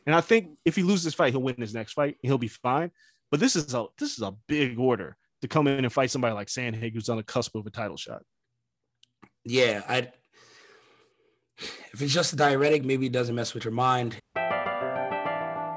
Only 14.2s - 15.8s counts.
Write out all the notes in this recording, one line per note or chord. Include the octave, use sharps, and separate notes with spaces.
F3 E5 G5
B3 D5 F5
B3 D5 F5
C3
D4 G5
D4 E5 G5
E3 D5 F5
E3
D4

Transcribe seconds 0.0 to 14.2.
And I think if he loses this fight, he'll win his next fight. He'll be fine. But this is a this is a big order to come in and fight somebody like Sandhagen who's on the cusp of a title shot. Yeah, I. If it's just a diuretic, maybe it doesn't mess with your mind.